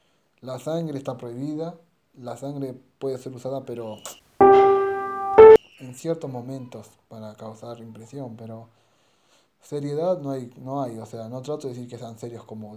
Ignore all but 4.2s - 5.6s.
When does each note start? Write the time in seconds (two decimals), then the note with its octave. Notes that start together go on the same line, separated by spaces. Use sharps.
4.41 G4
5.38 A4